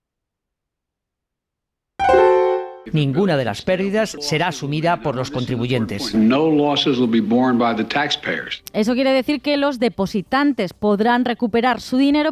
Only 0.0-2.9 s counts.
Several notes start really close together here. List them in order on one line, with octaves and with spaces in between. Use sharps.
G5 F#5 C5 F#4 A4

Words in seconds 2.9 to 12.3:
Ninguna de las pérdidas será asumida por los contribuyentes. Eso quiere decir que los depositantes podrán recuperar su dinero,